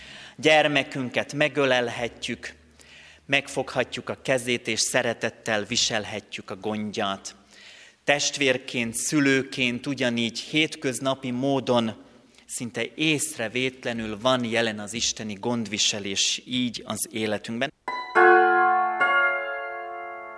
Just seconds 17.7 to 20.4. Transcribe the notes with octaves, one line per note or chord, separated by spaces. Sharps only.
B5
A3 F4 F#5 G#5
C#5 F5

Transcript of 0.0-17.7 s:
Gyermekünket megölelhetjük, megfoghatjuk a kezét, és szeretettel viselhetjük a gondját. Testvérként, szülőként ugyanígy hétköznapi módon szinte észrevétlenül van jelen az isteni gondviselés így az életünkben.